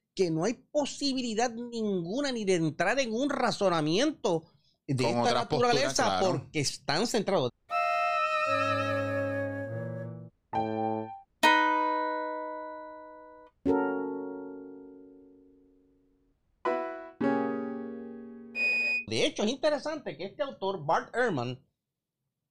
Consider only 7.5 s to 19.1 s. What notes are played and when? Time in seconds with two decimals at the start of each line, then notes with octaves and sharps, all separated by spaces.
7.71 D#5 F5 E6
8.45 G#2 C#4 C#5
9.67 A#2 E3
10.53 A2 G5 A5
11.43 D#4 B4
13.66 C#4 F#4 A4 A#4
16.65 E4 F#4 B4
17.21 C#3 A#3 C#4 G4 G#4
18.57 D#7